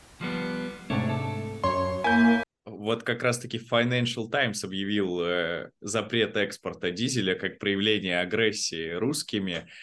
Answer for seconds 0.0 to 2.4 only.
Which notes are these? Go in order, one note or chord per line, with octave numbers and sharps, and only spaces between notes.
F3 G3 B3
G#2 C3 A3 D4 C#5
A4
F#2 C#5 C6
A#3 E4 G#5 G6